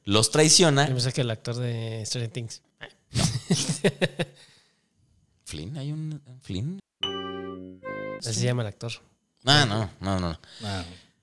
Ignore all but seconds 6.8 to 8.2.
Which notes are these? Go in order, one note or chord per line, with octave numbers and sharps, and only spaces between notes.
F#2 G4 F#7
G#1 C5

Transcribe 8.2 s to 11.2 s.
Así se llama el actor. Ah, no, no, no, no. Ah,